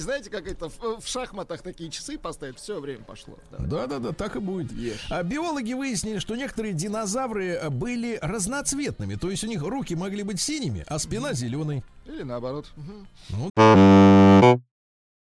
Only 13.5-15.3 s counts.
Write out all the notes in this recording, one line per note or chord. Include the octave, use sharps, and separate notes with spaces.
A2
G2
B2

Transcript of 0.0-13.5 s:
знаете, как это в, в шахматах такие часы поставить, все время пошло. Давай. Да, да, да, так и будет. Ешь. А биологи выяснили, что некоторые динозавры э, были разноцветными. То есть у них руки могли быть синими, а спина зеленой. Или наоборот. Ну